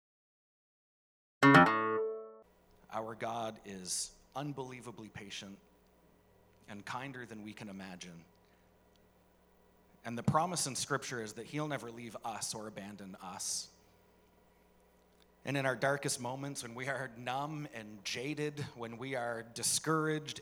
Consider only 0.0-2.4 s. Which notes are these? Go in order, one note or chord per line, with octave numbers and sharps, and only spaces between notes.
C#3
F2
A2